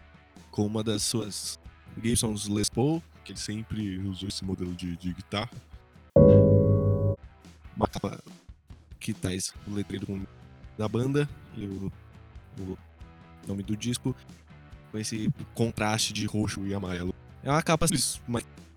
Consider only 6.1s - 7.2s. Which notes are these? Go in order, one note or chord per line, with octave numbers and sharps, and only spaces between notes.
G#1 G2 D#3 G#3 B4 C#5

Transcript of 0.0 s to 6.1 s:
com uma das suas Gibsons Les Paul, que ele sempre usou esse modelo de, de guitarra.